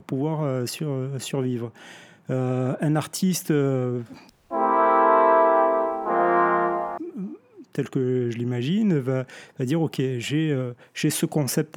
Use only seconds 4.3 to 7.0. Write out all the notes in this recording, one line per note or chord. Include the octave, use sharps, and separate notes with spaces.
A3 C4 E4 G4 A#4
F3 G#3 A#3 C4 F4